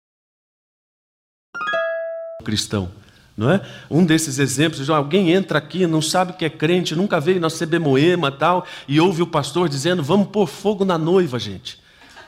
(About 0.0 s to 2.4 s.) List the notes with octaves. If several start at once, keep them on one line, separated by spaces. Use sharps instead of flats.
F6
D#6
G#6
E5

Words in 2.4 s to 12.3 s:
cristão. Não é? Um desses exemplos, alguém entra aqui, não sabe que é crente, nunca veio na CB Moema tal, e ouve o pastor dizendo: vamos pôr fogo na noiva, gente. O